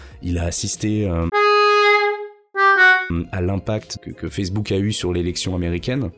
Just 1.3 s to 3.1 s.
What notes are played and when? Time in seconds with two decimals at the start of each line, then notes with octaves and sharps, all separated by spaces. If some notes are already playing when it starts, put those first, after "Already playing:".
1.34 G#4
2.57 G4
2.77 F#4